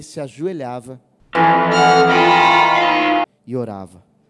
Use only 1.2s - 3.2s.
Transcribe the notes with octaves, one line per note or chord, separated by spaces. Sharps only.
F2 E3
F#5 F6
F4 D#5 G5 B5
D#4 F5